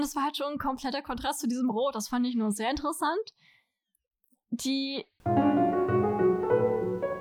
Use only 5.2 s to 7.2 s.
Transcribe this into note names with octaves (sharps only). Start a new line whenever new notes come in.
G#2 F4
C#4
D4
F#3 F4
F#4
G#2 F#4
G#4
F#3 F#4
A4
A2 B4
F#3
C#5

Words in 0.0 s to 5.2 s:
es war halt schon ein kompletter Kontrast zu diesem Rot. Das fand ich nur sehr interessant. Die